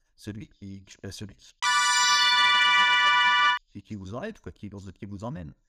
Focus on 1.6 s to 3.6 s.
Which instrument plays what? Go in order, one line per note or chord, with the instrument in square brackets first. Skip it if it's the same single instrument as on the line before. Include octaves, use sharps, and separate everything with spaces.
[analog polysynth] B5 D6 F#6 A6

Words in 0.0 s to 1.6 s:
Celui qui, celui